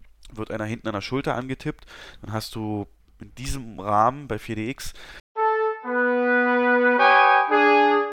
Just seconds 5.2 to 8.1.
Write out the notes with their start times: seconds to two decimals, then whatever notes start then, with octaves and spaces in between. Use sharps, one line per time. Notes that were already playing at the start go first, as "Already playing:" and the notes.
5.37 A4
5.85 B3 B4
6.98 G4 B4 C#5 G5 G#5 D#6
7.50 D4 G#4